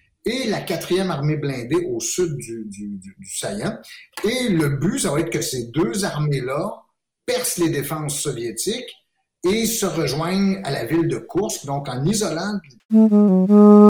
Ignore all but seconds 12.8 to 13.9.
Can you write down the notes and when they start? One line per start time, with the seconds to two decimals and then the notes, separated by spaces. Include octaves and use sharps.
12.91 A3
13.10 G#3
13.28 F#3
13.48 G#3